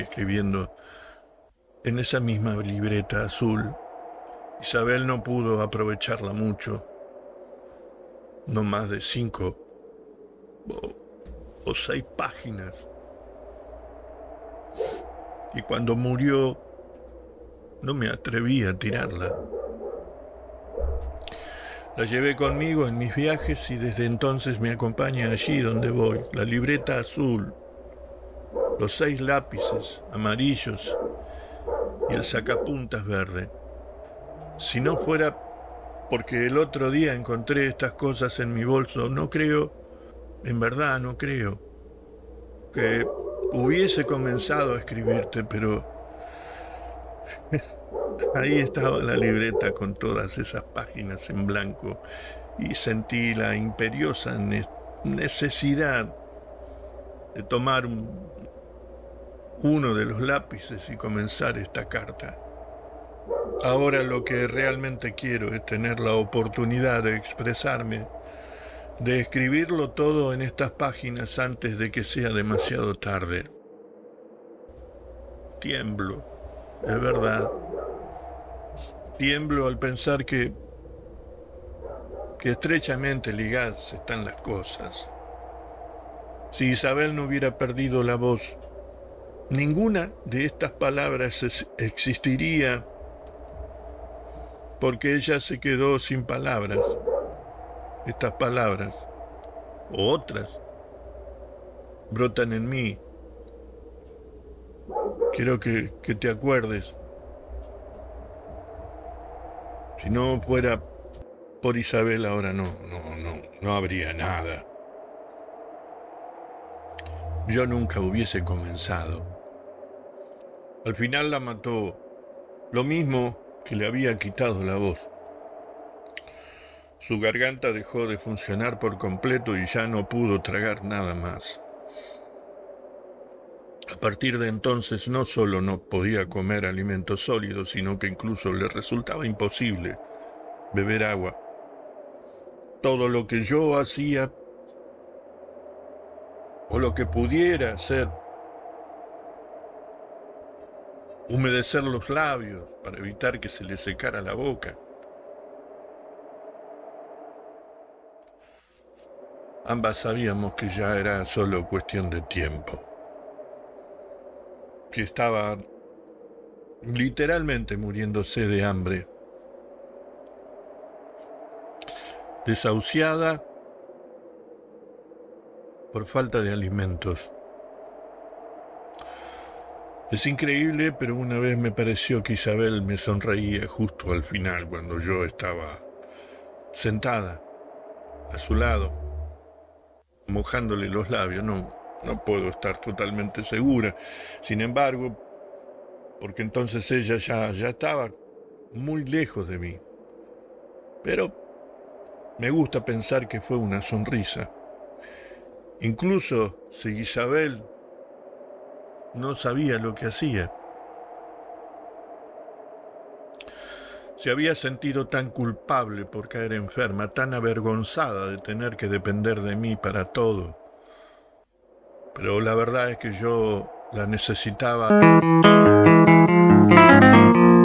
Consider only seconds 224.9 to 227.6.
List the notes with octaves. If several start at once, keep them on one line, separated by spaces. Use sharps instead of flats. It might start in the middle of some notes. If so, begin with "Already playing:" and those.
Already playing: G#3
E3
E3
E3 G#3
G#2
E3
E3
F3
G#2
F3
E4
G#2 C#4
C4
F3 A#3
F3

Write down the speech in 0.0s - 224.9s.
escribiendo en esa misma libreta azul. Isabel no pudo aprovecharla mucho, no más de cinco o, o seis páginas. Y cuando murió, no me atreví a tirarla. La llevé conmigo en mis viajes y desde entonces me acompaña allí donde voy. La libreta azul, los seis lápices amarillos y el sacapuntas verde. Si no fuera porque el otro día encontré estas cosas en mi bolso, no creo, en verdad no creo, que hubiese comenzado a escribirte, pero Ahí estaba la libreta con todas esas páginas en blanco y sentí la imperiosa necesidad de tomar uno de los lápices y comenzar esta carta. Ahora lo que realmente quiero es tener la oportunidad de expresarme, de escribirlo todo en estas páginas antes de que sea demasiado tarde. Tiemblo, es verdad Tiemblo al pensar que, que estrechamente ligadas están las cosas. Si Isabel no hubiera perdido la voz, ninguna de estas palabras existiría porque ella se quedó sin palabras. Estas palabras, o otras, brotan en mí. Quiero que, que te acuerdes si no fuera por Isabel ahora no, no, no, no habría nada. Yo nunca hubiese comenzado. Al final la mató lo mismo que le había quitado la voz. Su garganta dejó de funcionar por completo y ya no pudo tragar nada más. A partir de entonces no solo no podía comer alimentos sólidos, sino que incluso le resultaba imposible beber agua. Todo lo que yo hacía o lo que pudiera hacer, humedecer los labios para evitar que se le secara la boca. Ambas sabíamos que ya era solo cuestión de tiempo. Que estaba literalmente muriéndose de hambre, desahuciada por falta de alimentos. Es increíble, pero una vez me pareció que Isabel me sonreía justo al final, cuando yo estaba sentada a su lado, mojándole los labios. No, no puedo estar totalmente segura. Sin embargo, porque entonces ella ya, ya estaba muy lejos de mí. Pero me gusta pensar que fue una sonrisa. Incluso si Isabel no sabía lo que hacía. Se había sentido tan culpable por caer enferma, tan avergonzada de tener que depender de mí para todo. Pero la verdad es que yo la necesitaba